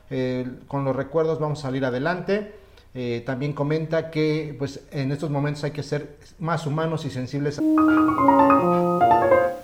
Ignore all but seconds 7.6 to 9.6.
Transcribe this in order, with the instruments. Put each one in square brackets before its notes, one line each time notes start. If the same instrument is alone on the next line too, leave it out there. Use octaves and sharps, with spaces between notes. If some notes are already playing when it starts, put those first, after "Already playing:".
Already playing: [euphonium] D#4
[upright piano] D#6
F6
D#6
C#6
[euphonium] C#4 [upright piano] C6
[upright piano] A#5
A5
D#6
[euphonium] F3
[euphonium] A#2 [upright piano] F5
[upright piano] A5
C#5
C5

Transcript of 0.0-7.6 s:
eh, con los recuerdos vamos a salir adelante. Eh, también comenta que pues, en estos momentos hay que ser más humanos y sensibles